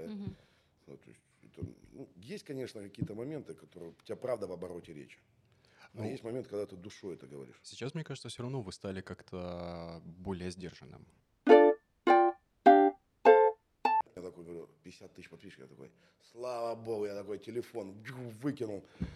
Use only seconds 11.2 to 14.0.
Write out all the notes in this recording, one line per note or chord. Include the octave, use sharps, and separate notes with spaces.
D4 F4 A4 D5
F4 D5 G5
D4 G4 F5
A4 C5 F5 A5
A5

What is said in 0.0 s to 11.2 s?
Угу. Ну, то есть, это, ну, есть, конечно, какие-то моменты, которые у тебя правда в обороте речи. Но ну, есть момент, когда ты душой это говоришь. Сейчас, мне кажется, все равно вы стали как-то более сдержанным.